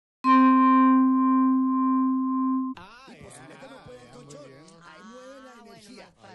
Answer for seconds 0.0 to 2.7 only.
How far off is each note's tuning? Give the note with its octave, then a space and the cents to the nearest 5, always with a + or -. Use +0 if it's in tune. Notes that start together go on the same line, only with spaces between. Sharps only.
C4 +0 C6 +0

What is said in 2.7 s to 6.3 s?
Ah, Imposible ya, que no pueda el colchón. Ahí mueve la Ah, energía.